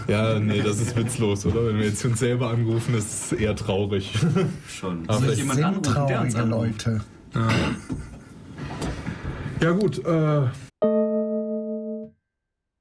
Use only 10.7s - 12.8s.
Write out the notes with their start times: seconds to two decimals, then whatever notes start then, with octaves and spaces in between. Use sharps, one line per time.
10.82 A3 A4 D#5